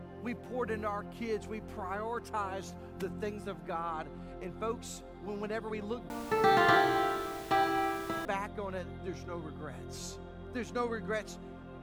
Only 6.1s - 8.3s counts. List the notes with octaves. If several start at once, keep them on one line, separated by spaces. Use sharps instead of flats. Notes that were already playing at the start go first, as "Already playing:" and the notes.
Already playing: A#3 D4
A4
G4
F4
E4 G4
E4 G4
E4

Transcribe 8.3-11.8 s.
back on it, there's no regrets. There's no regrets.